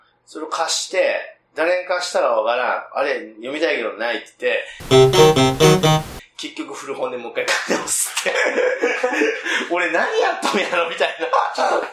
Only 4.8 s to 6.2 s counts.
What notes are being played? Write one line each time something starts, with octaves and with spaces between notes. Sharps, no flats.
C3
D#3 F#3
C3
D#3 F#3
D#3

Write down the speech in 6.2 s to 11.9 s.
結局古本でもう一回買い直すって。俺何やったんやろみたいな。